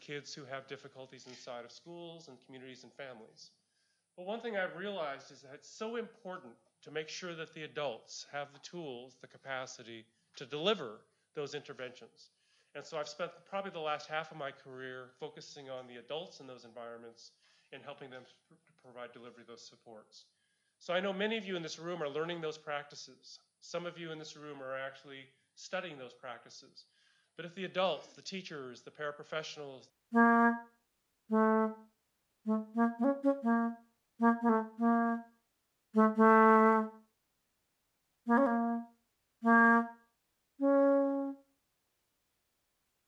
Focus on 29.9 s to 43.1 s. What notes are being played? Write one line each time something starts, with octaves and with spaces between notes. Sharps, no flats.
A#3
A3
A3
A#3
A#3
C#4
C#4
A#3
A#3
A#3
A3
A#3
A3
A3
A#3
C#4
A#3
A#3
C#4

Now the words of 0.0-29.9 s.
kids who have difficulties inside of schools and communities and families. But one thing I've realized is that it's so important to make sure that the adults have the tools, the capacity to deliver those interventions. And so I've spent probably the last half of my career focusing on the adults in those environments and helping them to provide delivery of those supports. So I know many of you in this room are learning those practices. Some of you in this room are actually studying those practices. But if the adults, the teachers, the paraprofessionals,